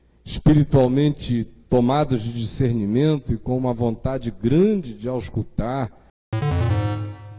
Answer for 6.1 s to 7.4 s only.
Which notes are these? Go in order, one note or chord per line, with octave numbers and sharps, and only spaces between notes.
A2
D3
F2
A#2
G#2